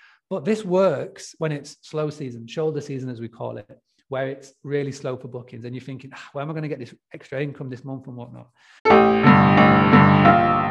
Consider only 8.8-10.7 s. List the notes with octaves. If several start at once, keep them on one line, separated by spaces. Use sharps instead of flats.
A4
A1 G4
G2 D3
A1
G2 D3
A#1 F4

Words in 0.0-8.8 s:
But this works when it's slow season, shoulder season, as we call it, where it's really slow for bookings, and you're thinking, ah, where am I going to get this extra income this month and whatnot?